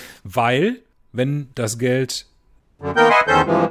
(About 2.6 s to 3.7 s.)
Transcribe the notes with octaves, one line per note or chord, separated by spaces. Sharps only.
F#2 D3
D#3 A#3 B3 A#4 G5 G6
B4 D#5 E5 F#5 G#5 C6
E2 D#3 C#4 A4 C5 G6
G2 C3 E3 F3 G#3